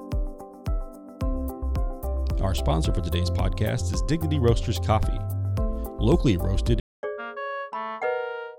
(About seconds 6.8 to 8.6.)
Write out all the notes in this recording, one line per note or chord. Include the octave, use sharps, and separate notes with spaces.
G#4 C5 D5
A#3
C#5
A3 B5
A#4 B4 D#5 F#5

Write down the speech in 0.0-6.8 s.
Our sponsor for today's podcast is Dignity Roasters Coffee, locally roasted